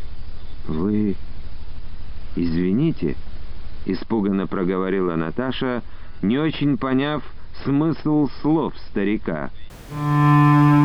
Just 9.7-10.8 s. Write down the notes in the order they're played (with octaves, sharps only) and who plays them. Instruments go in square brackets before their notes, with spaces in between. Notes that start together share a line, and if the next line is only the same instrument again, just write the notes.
[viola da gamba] D3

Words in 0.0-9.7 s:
«Вы извините?»— испуганно проговорила Наташа, не очень поняв смысл слов старика,